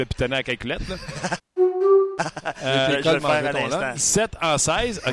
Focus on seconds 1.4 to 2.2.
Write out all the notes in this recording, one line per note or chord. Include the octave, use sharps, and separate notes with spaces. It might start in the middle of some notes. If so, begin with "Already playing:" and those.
F#4
G4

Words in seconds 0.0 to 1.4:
pitonner à la calculette. Là.